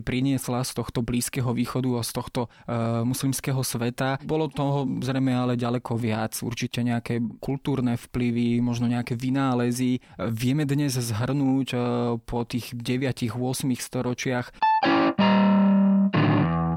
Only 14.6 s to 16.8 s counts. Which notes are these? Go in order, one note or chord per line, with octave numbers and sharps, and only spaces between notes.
A5
C#4 E4 C#5 G5
G3 D#5 A#5
A2 D3 D#3 F#3
E2